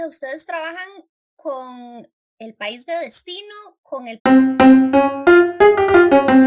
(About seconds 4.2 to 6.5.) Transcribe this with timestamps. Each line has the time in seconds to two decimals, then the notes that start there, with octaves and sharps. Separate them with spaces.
4.26 C4
4.60 C4
4.93 C#4
5.27 F4
5.60 G#4
5.77 G4
5.88 G4
5.94 F4
6.11 C#4
6.28 C4